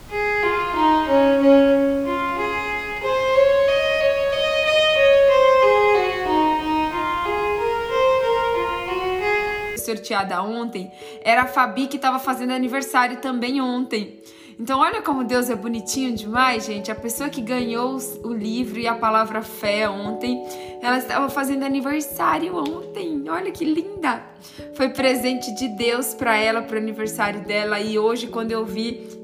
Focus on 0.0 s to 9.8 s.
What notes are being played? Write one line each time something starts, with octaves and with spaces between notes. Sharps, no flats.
G#4
F4
D#4
C#4
C#4
F4
G#4
C5
C#5
D#5
C#5
D#5
D#5
C#5
C5
G#4
F#4
D#4
D#4
F4
G#4
A#4
C5
A#4
F4
F#4
G#4